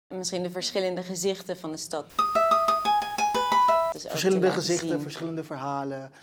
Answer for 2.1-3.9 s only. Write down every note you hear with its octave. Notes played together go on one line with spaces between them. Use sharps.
D#6
E5
D#6
D#6
G#5
G#5
G#5
B4
B5
E5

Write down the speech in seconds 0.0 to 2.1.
Misschien de verschillende gezichten van de stad.